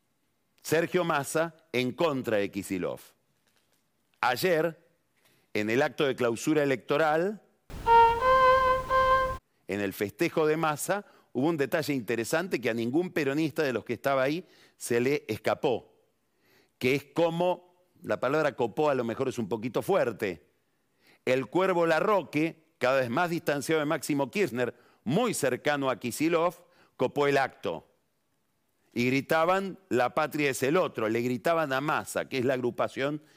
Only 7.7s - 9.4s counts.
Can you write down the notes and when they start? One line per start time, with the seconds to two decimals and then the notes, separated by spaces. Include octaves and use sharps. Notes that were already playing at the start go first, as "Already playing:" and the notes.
7.87 A#4
8.21 C5
8.91 C5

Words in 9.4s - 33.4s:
en el festejo de Massa, hubo un detalle interesante que a ningún peronista de los que estaba ahí se le escapó, que es como, la palabra copó a lo mejor es un poquito fuerte, el cuervo Larroque, cada vez más distanciado de Máximo Kirchner, muy cercano a Kisilov, copó el acto. Y gritaban, la patria es el otro, le gritaban a Massa, que es la agrupación